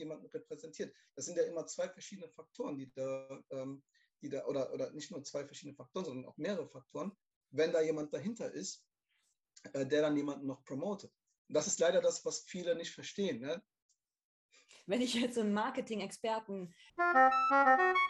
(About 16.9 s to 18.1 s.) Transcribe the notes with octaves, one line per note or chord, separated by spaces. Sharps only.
F4
C4
E6
C#4
C4
F#4
C#6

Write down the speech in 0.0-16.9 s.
jemanden repräsentiert? Das sind ja immer zwei verschiedene Faktoren, die da, ähm, die da oder, oder nicht nur zwei verschiedene Faktoren, sondern auch mehrere Faktoren, wenn da jemand dahinter ist, äh, der dann jemanden noch promotet. Das ist leider das, was viele nicht verstehen. Ne? Wenn ich jetzt so einen Marketing-Experten